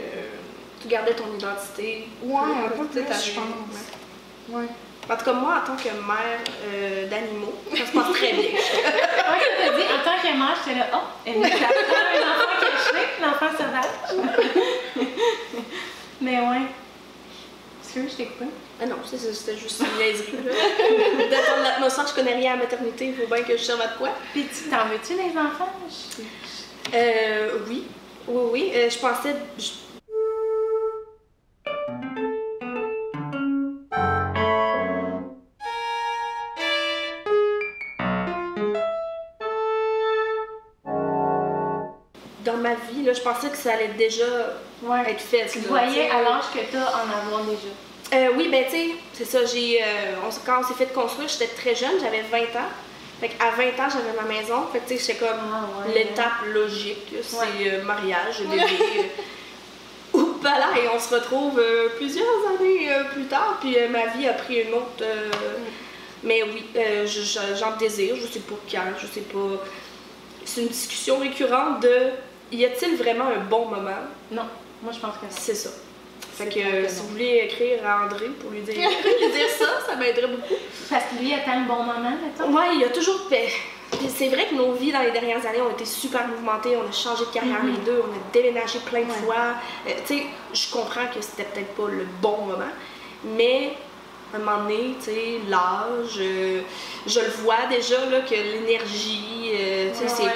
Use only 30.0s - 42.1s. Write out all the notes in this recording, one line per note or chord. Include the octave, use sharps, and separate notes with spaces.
A4
D5
B2
C4
A4
B3
A4
D3
C#4
F#1 A4 F#5 G5
A3 A4 C#5 B5
F#2 C4
A#4 G#5
E4 D5
G#4
D7
C#7
B1
F4
G#3
E5
A4
F#2 D#3 G#3 C#4 F#4 A5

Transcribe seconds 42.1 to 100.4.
dans ma vie, là, je pensais que ça allait déjà Ouais. être fait. Tu là, voyais tu à l'âge que t'as en avoir déjà. Euh, oui, ben tu sais, c'est ça, j'ai, euh, on quand on s'est fait construire, j'étais très jeune, j'avais 20 ans. Fait qu'à 20 ans, j'avais ma maison. Fait que tu sais, j'étais comme Ah, ouais. l'étape logique, c'est Ouais. euh, mariage, bébé. euh, Oups, là, et on se retrouve plusieurs années plus tard, puis ma vie a pris une autre. euh, Mais oui, euh, je- je- j'en désire, je sais pas quand, je sais pas. C'est une discussion récurrente de y a-t-il vraiment un bon moment? Non, moi je pense que. C'est ça. Fait que euh, si vous voulez écrire à André pour lui dire, lui dire ça, ça m'aiderait beaucoup. Parce que lui attend le bon moment, mettons. Ouais, il y a toujours. ben, c'est vrai que nos vies dans les dernières années ont été super mouvementées. On a changé de carrière Mhm. les deux, on a déménagé plein de Ouais. fois. Euh, tu sais, je comprends que c'était peut-être pas le bon moment, mais à un moment donné, tu sais, l'âge, euh, je le vois déjà là, que l'énergie, euh, tu sais, Ouais, c'est ouais.